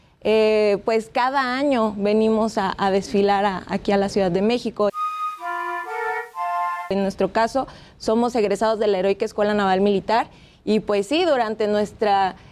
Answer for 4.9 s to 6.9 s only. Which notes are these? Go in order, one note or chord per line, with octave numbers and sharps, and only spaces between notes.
D#6
F4 B5 D6
A4 A#4 F#5 D6
F5 A5 C6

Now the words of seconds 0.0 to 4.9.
eh, pues cada año venimos a, a desfilar a- aquí a la Ciudad de México.